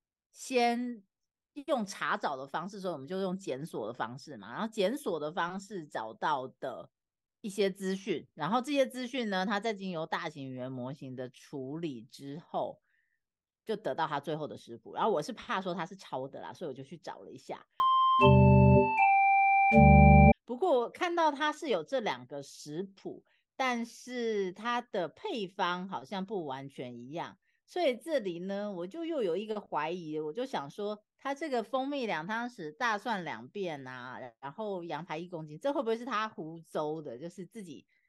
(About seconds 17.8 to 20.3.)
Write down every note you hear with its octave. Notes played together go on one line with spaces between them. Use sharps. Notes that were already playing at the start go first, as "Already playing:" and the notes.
Already playing: C6
E2 C3 G3 A5
G5
D2 D3 G3 G5